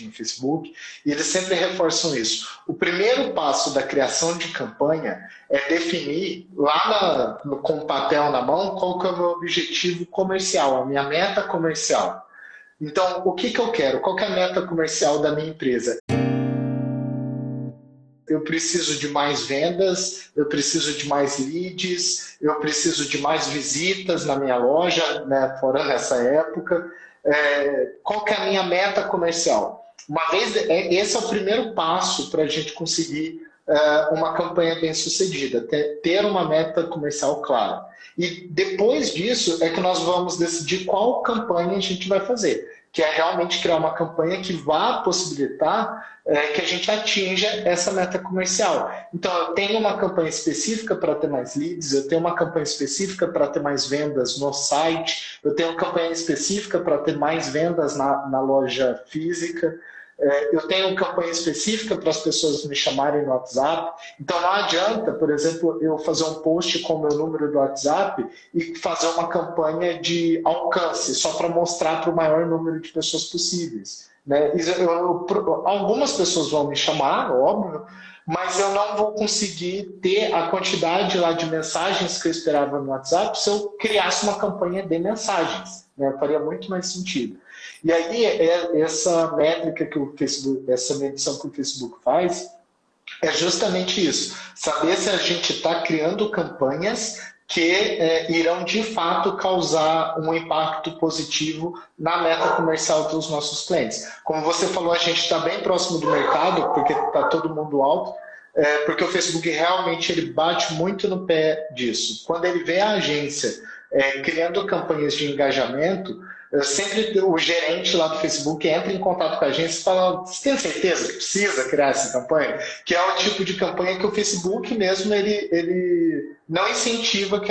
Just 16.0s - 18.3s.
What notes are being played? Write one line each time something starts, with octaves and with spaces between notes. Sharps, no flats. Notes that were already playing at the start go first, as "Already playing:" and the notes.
C3 A#3 D4